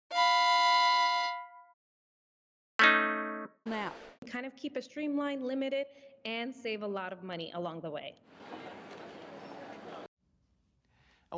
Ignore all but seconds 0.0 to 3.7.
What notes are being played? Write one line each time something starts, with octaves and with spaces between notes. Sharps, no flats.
F5 B5
A3 C#4 D#4